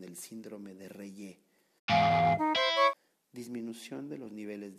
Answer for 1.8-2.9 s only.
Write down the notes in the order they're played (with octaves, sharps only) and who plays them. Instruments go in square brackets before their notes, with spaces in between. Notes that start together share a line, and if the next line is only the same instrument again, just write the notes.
[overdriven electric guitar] E2 G#2 [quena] F5
[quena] D#4
[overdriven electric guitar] E4 [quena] C5
[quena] C#5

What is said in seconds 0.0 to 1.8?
el síndrome de Reye,